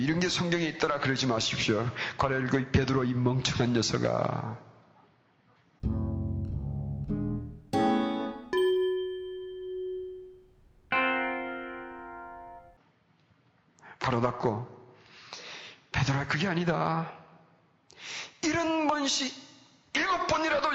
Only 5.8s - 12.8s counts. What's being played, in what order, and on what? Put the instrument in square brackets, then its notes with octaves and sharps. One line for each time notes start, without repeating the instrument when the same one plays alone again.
[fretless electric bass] C#2 F#2 A2 C4
G1 C#2
D#1 D#2 G#3 D4
[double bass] A3 B3 [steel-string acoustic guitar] C#4 [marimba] E4 G#4 G5
[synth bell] F#4 G7
[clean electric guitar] C4 [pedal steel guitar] F4 A#4 F#5